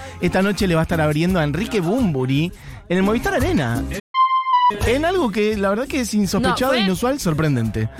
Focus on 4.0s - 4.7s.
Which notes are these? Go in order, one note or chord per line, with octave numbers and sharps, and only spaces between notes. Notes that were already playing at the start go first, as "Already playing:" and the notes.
C6
B5